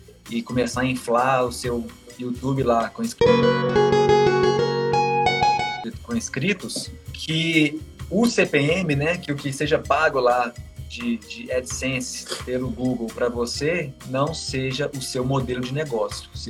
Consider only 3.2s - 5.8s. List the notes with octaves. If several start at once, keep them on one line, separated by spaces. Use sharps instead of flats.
A#4
C#3 F#3 A#3 B4
B4
F#4
G#4
G#4
G#4
F#4
G#4
A#4
G#5
F#5
G#5
F#5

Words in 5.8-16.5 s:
com inscritos, que o CPM, né, que o que seja pago lá de, de AdSense pelo Google para você não seja o seu modelo de negócio, se